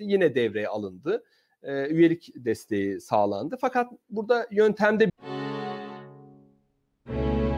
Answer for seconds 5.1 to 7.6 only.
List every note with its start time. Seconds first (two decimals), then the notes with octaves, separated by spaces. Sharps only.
5.23 C#3 G#3 C#4 F#4 A4
7.08 C#2 B2 A3 C#4 E4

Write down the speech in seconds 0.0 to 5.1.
yine devreye alındı. E, üyelik desteği sağlandı. Fakat burada yöntemde